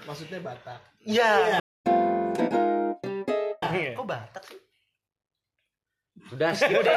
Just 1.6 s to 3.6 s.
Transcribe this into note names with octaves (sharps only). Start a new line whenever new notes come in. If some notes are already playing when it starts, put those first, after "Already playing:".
F2 G3 A3 B3 F4
F3 G3 A#3 B3 D#4 E4
G#3 D#4 F4 A#4
G3 G4
G#4 A4 D#5 E5